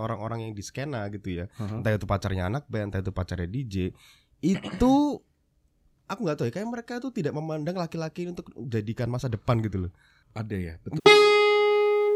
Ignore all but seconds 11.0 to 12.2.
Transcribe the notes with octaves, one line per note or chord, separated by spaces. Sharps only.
G#4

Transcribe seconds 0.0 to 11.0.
orang-orang yang di skena gitu ya. Entah itu pacarnya anak band, entah itu pacarnya DJ. Itu aku nggak tahu ya kayak mereka tuh tidak memandang laki-laki untuk menjadikan masa depan gitu loh. Ada ya, betul.